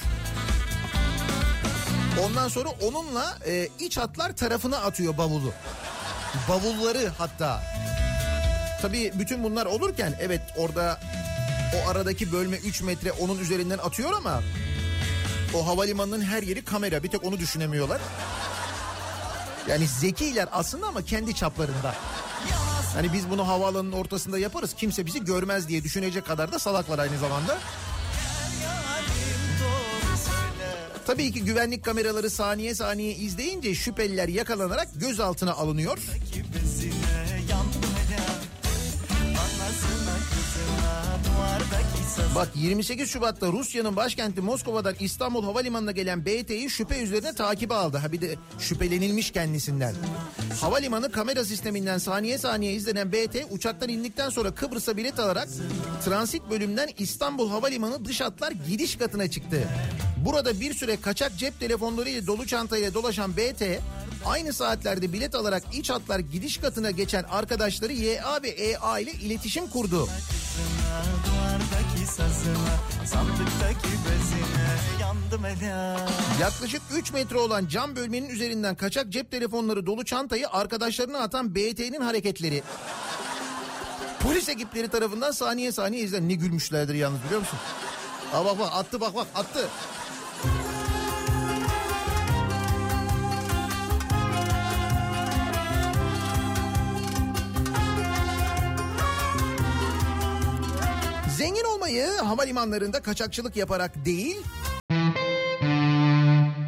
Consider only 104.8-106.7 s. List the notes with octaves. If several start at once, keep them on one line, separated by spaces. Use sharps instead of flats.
E3
C5
D3